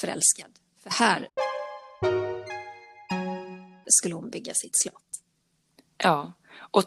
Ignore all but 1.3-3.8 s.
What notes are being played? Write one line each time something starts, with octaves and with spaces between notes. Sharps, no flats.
C5 D5 G#5 C6
G#2 F#4 A#4 D#5 A#5
G#5 C7
F#3 G#5 A#5 D#7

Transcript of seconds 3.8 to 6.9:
skulle hon bygga sitt slott. Ja, och